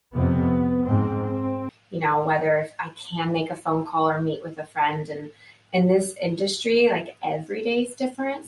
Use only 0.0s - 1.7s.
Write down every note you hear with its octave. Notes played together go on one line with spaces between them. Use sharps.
F2 C3 B3
G#2 C4
C4